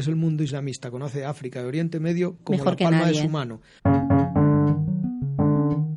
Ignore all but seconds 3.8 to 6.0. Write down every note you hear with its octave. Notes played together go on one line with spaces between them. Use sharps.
C#3 A#3
C#4
C#3
F3
D3 G#3
G2
D#3
F#3
B3
C#3
D3 G#3
C#4
D#3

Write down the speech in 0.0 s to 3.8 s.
es el mundo islamista, conoce África y Oriente Medio como Mejor la palma nadie. de su mano.